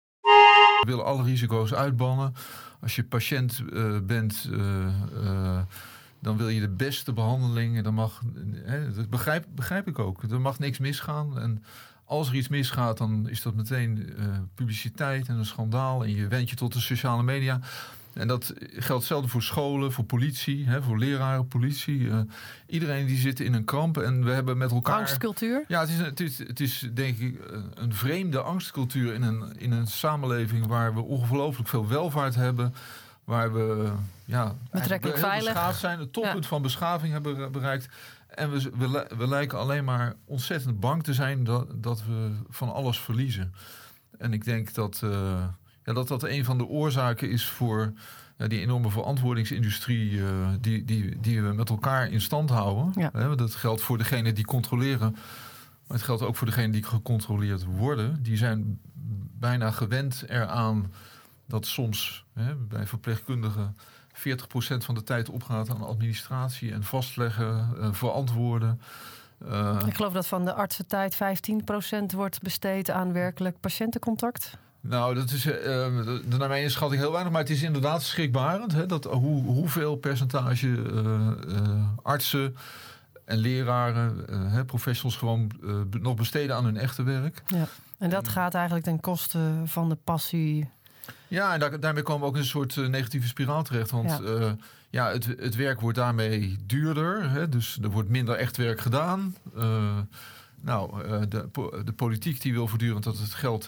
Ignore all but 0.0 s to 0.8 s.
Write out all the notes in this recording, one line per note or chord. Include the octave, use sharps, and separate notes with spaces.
G#4 A#5 C6